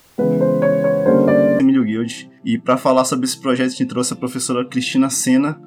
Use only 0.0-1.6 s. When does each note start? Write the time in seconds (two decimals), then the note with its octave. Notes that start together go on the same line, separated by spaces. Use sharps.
0.18 C#3 E3 G#3 B3 B4
0.41 C5
0.62 C#5
0.84 C#5
1.06 D3 G3 A#3 C#4 C5
1.28 D5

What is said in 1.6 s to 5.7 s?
Emílio Guild. E para falar sobre esse projeto, a gente trouxe a professora Cristina Sena.